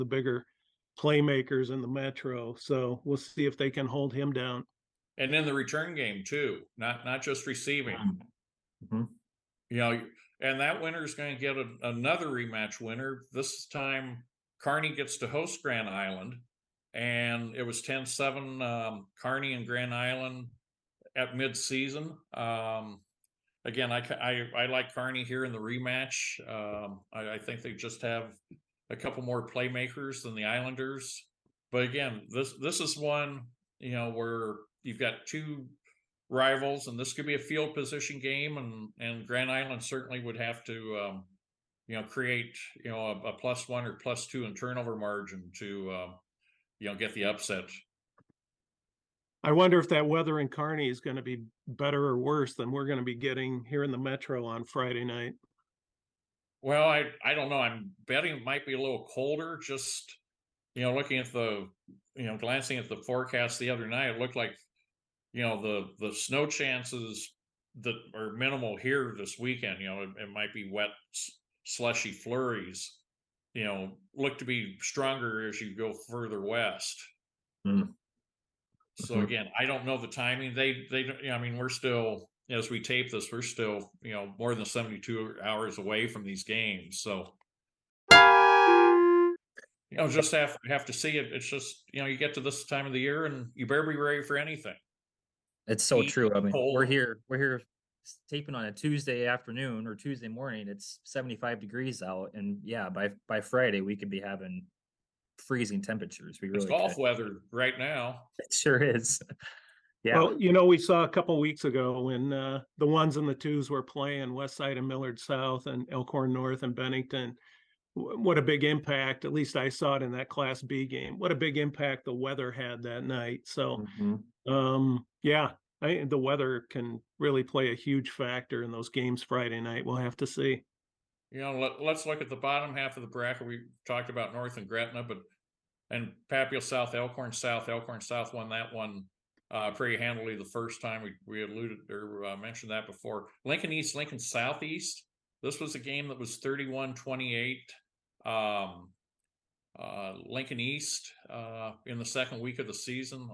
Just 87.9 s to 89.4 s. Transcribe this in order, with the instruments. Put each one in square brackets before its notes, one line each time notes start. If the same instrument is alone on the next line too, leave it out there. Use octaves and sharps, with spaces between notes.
[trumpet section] G4 A#4 G#5 [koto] F5 [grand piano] B5 G#6
[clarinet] F4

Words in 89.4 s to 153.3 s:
you know, just have have to see it. It's just you know, you get to this time of the year and you better be ready for anything. It's so heat, true. I mean, we're here, we're here taping on a Tuesday afternoon or Tuesday morning. It's seventy-five degrees out and yeah, by, by Friday, we could be having freezing temperatures. We It's really golf could. weather right now. It sure is. Yeah, Well, you know, we saw a couple weeks ago when uh, the ones and the twos were playing West Side and Millard South and Elkhorn North and Bennington. What a big impact, at least I saw it in that Class B game. What a big impact the weather had that night. So, Mhm. Um, yeah, I, the weather can really play a huge factor in those games Friday night. We'll have to see. You know, let, let's look at the bottom half of the bracket. We talked about North and Gretna, but and Papio South, Elkhorn South, Elkhorn South won that one uh, pretty handily the first time. We we alluded or uh, mentioned that before. Lincoln East, Lincoln Southeast. This was a game that was 31-28. Um, uh, Lincoln East uh, in the second week of the season.